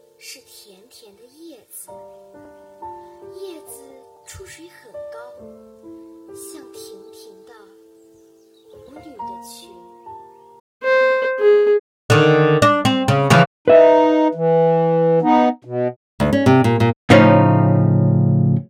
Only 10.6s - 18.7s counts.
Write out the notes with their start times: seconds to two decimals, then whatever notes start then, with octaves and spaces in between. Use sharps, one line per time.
10.84 C5
11.39 G#4
12.10 D3 D#3
12.62 D4
12.85 C4
13.08 C#3
13.30 C#3 E3 F3
13.68 D#4 B4 E5
14.35 E3
15.22 B3 D#4
15.65 B2
16.20 D2
16.33 C#4
16.46 C3
16.64 A#2
16.80 A#2
17.10 A2 C#3 F3 C#4 D#4